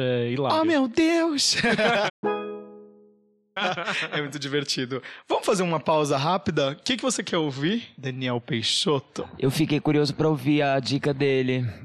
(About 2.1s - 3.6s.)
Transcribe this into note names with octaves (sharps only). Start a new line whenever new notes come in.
G#3 E4 G#4 B4 G#5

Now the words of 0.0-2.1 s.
É hilário. Oh, meu Deus!